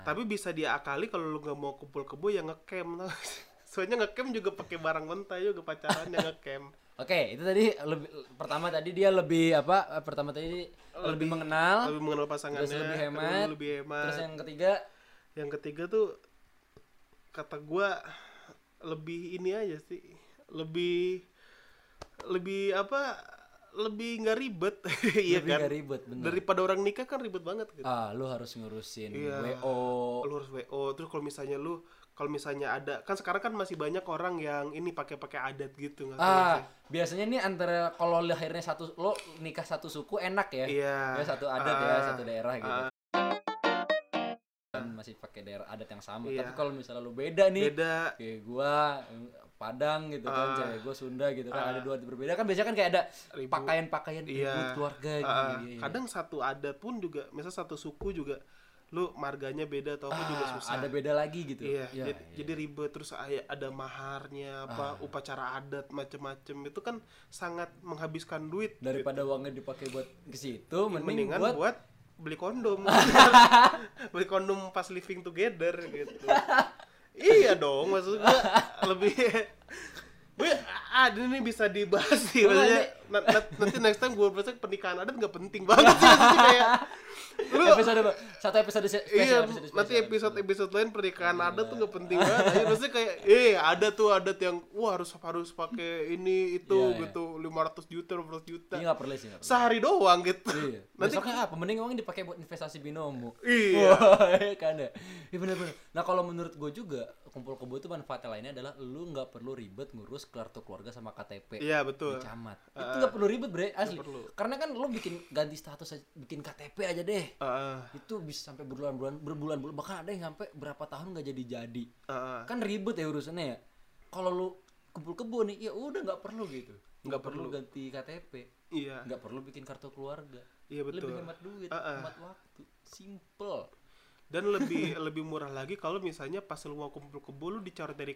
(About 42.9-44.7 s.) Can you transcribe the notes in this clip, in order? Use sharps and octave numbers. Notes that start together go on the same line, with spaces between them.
G3 C4 F4 G4
G#4
A4
F#3 A#3 D4 F4 A#4
D#5
D#3 F#3 A#3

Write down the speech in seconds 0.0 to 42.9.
Tapi bisa diakali kalau lu nggak mau kumpul kebo ya ngecamp. Soalnya ngecamp juga pakai barang mentah juga pacarannya ngecamp. Oke, itu tadi lebih pertama tadi dia lebih apa? Pertama tadi lebih, mengenal, Lebih mengenal pasangannya, terus lebih hemat, lebih hemat. terus yang ketiga yang ketiga tuh kata gua lebih ini aja sih lebih lebih apa lebih nggak ribet iya lebih kan gak ribet bener. daripada orang nikah kan ribet banget gitu Ah, lu harus ngurusin Iya. WO. lu harus wo terus kalau misalnya lu kalau misalnya ada kan sekarang kan masih banyak orang yang ini pakai pakai adat gitu nggak Ah, sih. biasanya nih antara kalau lahirnya satu lo nikah satu suku enak ya. Iya. Ya satu adat ya, Ah, satu daerah gitu ah.